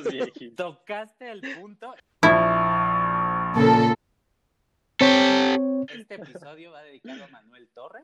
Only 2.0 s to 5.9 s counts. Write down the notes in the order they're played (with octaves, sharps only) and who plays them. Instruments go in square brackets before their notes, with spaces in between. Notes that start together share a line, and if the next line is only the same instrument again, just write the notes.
[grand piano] A#1 F3 [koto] E4 [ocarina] C#6
[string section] A#2 C#3 A4
[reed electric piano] C4 C#5 [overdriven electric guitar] G4 A4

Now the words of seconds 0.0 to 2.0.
Tocaste el punto.